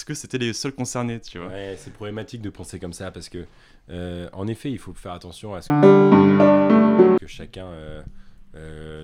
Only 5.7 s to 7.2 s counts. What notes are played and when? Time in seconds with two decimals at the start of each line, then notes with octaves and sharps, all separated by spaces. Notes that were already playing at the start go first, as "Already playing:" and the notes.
Already playing: D3
5.83 G3
6.12 G2
6.40 D4
6.70 A3
6.99 F#3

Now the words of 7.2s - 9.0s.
que chacun euh,